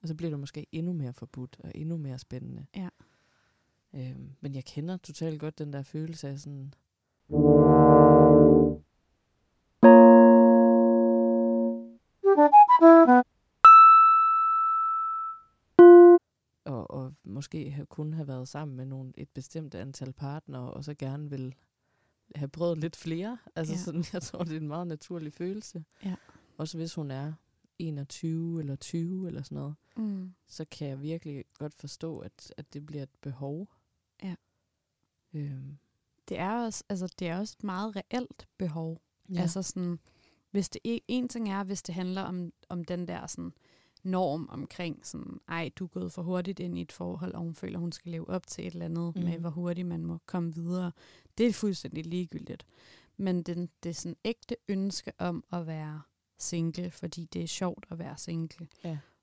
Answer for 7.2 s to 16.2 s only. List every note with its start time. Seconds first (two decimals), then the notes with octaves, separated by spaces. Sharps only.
7.32 D#2 D3
9.83 A#3 F4 C#5 A#5
12.24 G4
12.36 D4
12.52 G#5
12.68 B5
12.80 E4
13.06 B3
13.65 E6
15.79 F4